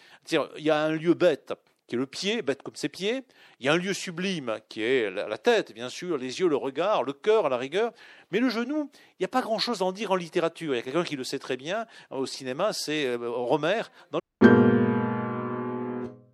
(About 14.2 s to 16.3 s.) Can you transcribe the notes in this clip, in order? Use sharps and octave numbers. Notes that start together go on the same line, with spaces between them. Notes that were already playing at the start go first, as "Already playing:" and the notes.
G#2 B2 A#3 G6